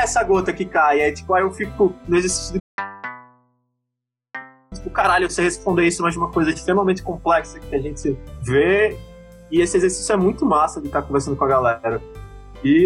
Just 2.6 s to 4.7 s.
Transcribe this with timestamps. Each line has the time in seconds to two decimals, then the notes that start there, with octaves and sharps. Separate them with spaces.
2.78 G2 G3
3.04 B2 B3
4.35 C3 C4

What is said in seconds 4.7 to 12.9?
tipo, caralho, você responder isso, mas uma coisa extremamente complexa que a gente vê. E esse exercício é muito massa de estar conversando com a galera. E